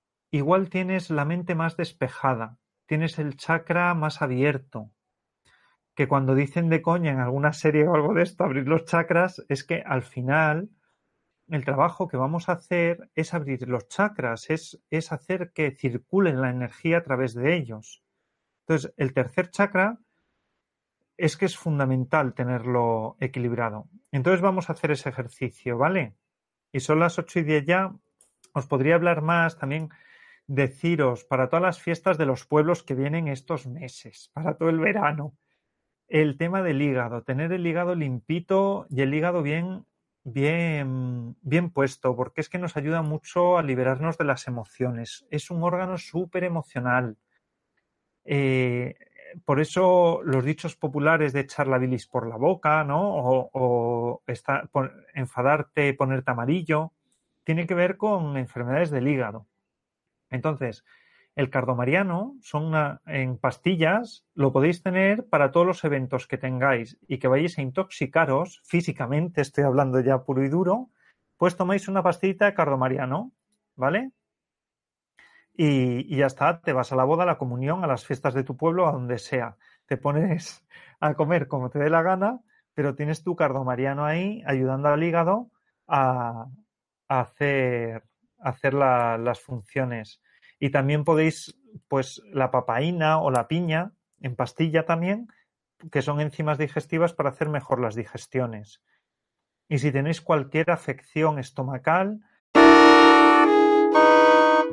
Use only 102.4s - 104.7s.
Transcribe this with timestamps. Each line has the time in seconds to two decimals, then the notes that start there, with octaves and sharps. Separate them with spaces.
102.56 D4 E4 F#4 A4 A#4 D5
103.45 G#4
103.94 D#4 B4 C#6